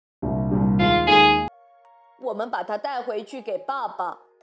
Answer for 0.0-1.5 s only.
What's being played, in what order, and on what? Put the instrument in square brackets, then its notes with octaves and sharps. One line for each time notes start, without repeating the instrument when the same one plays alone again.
[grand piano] C2 A#2 G3 D4
C2 A#2 G3 D4
[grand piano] D#2 D#3 G#3 [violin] F4
[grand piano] D#2 D#3 G#3 [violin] G#4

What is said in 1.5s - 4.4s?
我们把他带回去给爸爸，